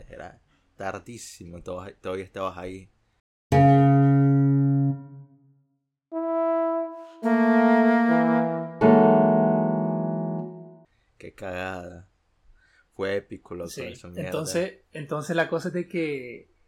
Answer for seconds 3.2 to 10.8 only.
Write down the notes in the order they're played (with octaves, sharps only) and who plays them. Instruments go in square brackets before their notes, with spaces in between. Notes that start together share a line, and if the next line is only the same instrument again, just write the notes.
[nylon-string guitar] C#3
[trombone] E4
[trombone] A3 [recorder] A#3
[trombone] E3
[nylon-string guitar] E3 F#3 G#3 A#3 D#4 A4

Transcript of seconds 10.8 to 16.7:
Qué cagada. Fue épico, loco. Sí. entonces, entonces la cosa es de que.